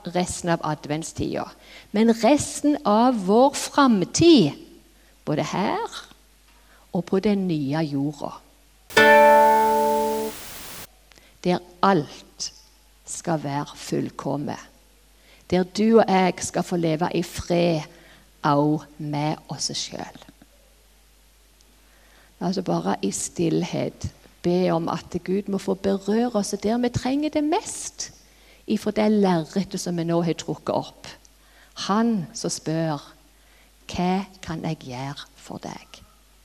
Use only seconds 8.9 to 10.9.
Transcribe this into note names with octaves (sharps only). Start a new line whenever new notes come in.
A3 D4 A4 E5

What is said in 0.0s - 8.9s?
resten av adventstida, men resten av vår framtid, både her og på den nye jorda,